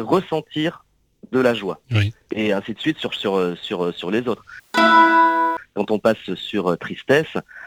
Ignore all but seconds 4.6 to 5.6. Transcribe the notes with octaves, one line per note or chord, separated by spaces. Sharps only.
E4 B4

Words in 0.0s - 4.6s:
ressentir de la joie. Et ainsi de suite sur, sur, sur, sur les autres.